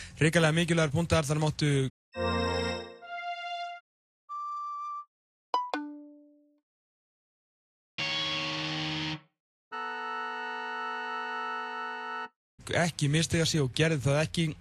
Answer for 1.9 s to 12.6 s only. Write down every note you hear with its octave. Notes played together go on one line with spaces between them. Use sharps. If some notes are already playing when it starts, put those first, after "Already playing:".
F2 A#3 C5 A#6 E7
F5
D6
B5
D4
D#3 C#5
B3 A4 A#5 E6 F#6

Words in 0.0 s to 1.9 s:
reyngarlega mikilvægur puntar þar máttu